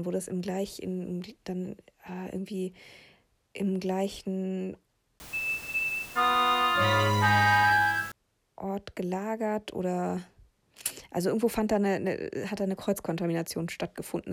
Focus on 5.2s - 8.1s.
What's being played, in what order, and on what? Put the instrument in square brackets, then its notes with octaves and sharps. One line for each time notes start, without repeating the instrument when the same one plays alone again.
[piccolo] E7
[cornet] B3 [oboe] F4 [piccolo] D#6
[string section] G#2 B5 [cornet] C#5
[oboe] D#4 [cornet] G#5 [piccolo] G6
[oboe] E4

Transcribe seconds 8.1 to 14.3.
Ort gelagert oder also irgendwo fand da eine, eine, hat da eine Kreuzkontamination stattgefunden.